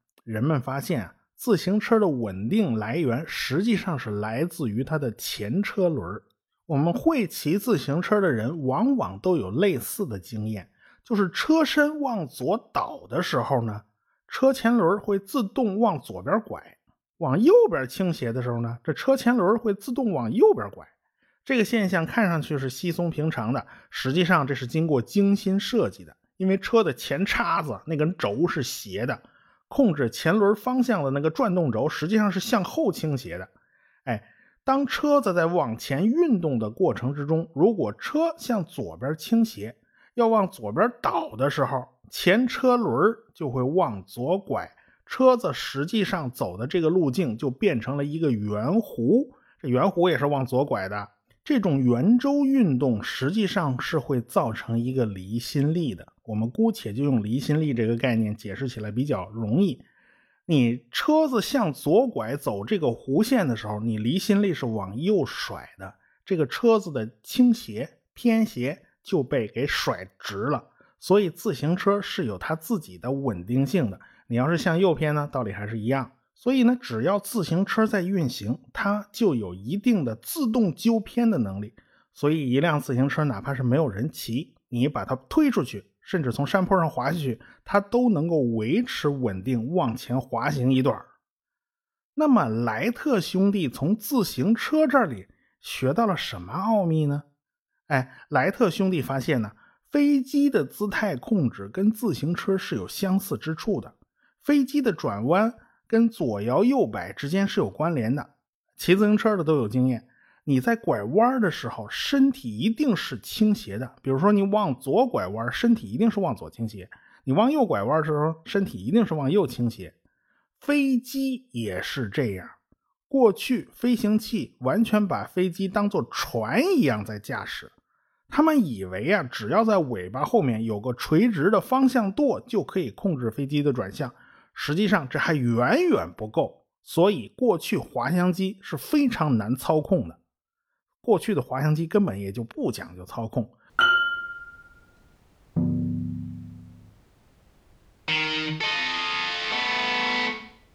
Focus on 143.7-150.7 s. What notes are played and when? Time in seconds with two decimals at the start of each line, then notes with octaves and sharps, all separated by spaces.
143.79 F6 F#7
145.56 D2 G#2 F3 B3
148.08 D#3
148.61 A4 D#5
149.51 A3 B3